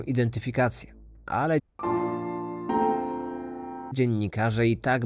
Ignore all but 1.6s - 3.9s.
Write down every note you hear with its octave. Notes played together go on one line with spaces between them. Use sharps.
D6
A#2 F3 A#3 D4 F4 A5 C6
D2 D3 A3 C4 F4 G5 A#5